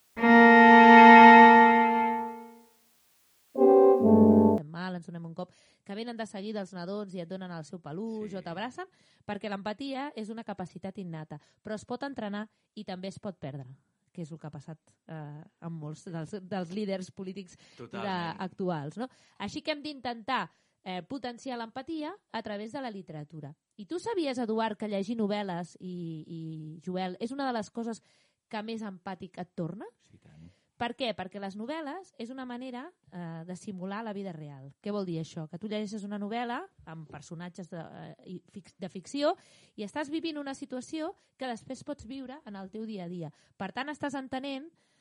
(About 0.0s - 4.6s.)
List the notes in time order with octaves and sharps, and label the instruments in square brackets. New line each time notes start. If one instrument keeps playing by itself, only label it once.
[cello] A#3 A4
[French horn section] B3 C#4 G4 C5
G2 G#3 A3